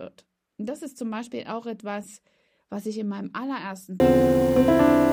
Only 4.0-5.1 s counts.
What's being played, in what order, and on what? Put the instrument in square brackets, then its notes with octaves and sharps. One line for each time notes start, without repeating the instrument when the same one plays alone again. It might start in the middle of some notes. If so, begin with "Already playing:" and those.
Already playing: [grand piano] E2 D3 F3 C4
C4
E4
D4